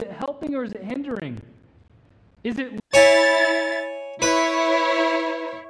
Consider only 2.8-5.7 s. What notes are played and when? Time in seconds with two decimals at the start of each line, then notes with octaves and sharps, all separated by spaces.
2.94 E4 C#5 G#5 A6
4.22 E4 B4 C#5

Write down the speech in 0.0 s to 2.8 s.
it helping or is it hindering? Is it